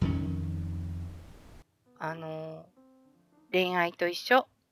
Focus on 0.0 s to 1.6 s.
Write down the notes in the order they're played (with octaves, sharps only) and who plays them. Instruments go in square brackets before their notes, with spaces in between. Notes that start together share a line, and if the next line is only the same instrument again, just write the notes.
[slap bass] F2 D#3 C#4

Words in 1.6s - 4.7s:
あの、恋愛と一緒。